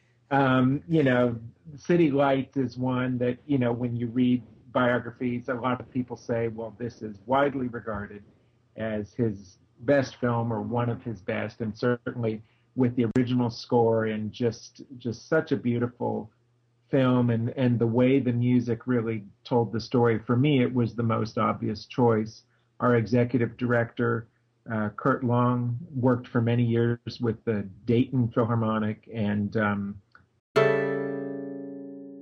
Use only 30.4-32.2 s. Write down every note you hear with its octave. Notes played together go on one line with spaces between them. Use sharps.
C#3 G3 A4 E5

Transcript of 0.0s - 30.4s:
um, you know, City Lights is one that you know when you read biographies, a lot of people say, well, this is widely regarded as his best film or one of his best, and certainly with the original score and just just such a beautiful film and and the way the music really told the story. For me, it was the most obvious choice. Our executive director. Uh, Kurt Long worked for many years with the Dayton Philharmonic, and um,